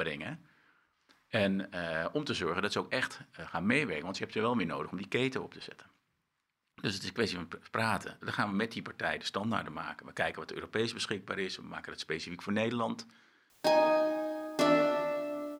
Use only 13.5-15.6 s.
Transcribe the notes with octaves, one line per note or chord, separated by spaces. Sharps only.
D#4 G#5
D4 E5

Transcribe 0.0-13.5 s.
brengen. En uh, om te zorgen dat ze ook echt gaan meewerken. Want je hebt er wel meer nodig om die keten op te zetten. Dus het is een kwestie van praten. Dan gaan we met die partij de standaarden maken. We kijken wat Europees beschikbaar is. We maken het specifiek voor Nederland.